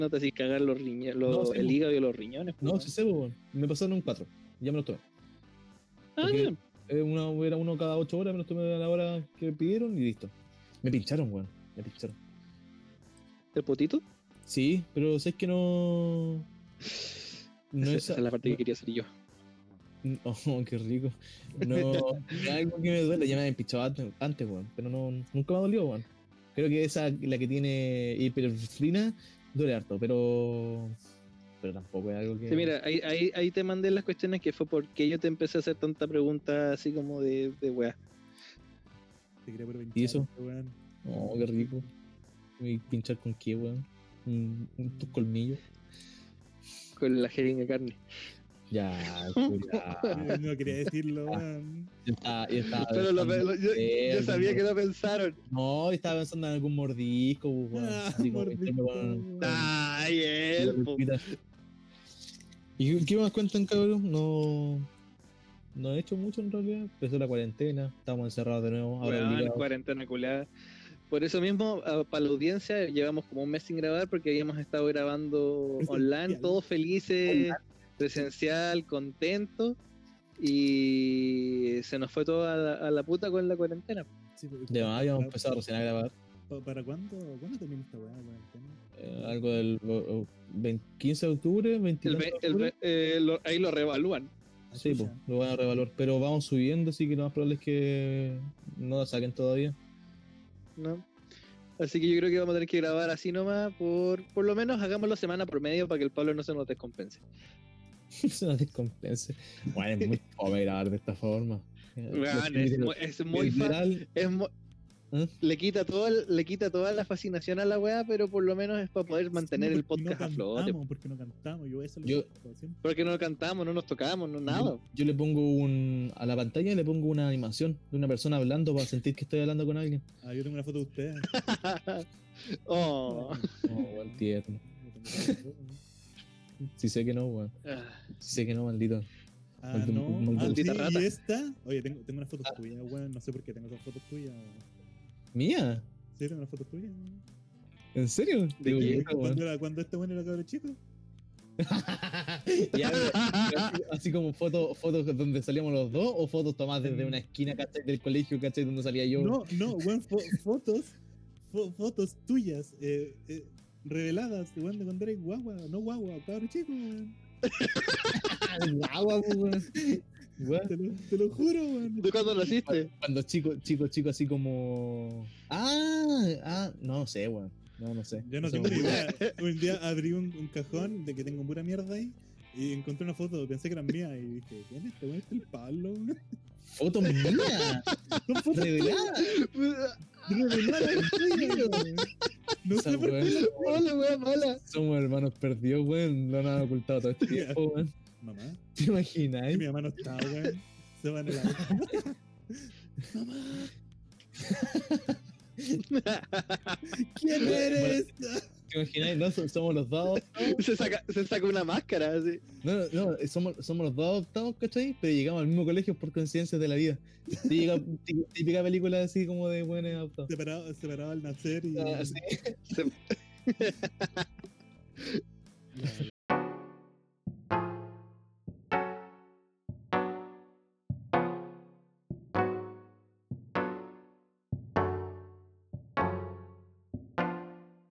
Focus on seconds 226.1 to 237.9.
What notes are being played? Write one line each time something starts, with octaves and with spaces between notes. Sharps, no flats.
C#3 F3 B3 D4 F#4
A2 F3 A3 F4 G#4
F#3 C#4 F#4 A4
F#3 B3 D4
C#3 F3 B3 F4
G#2 F#3 B3 F#4
F#3 B3 D4 F4 A4
F#2 D3 F#3 A3
F#2 C#3 F3 A3 C#4
F3 B3 D4 F4